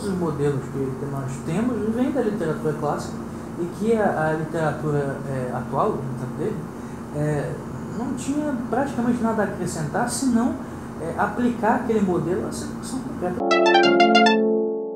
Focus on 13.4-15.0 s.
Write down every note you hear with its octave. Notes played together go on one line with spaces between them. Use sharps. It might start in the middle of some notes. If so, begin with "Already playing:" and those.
Already playing: G3 C#4 F4 A4
E5
A5
G5
F3 A3 C#4 F5
F5
F5
A5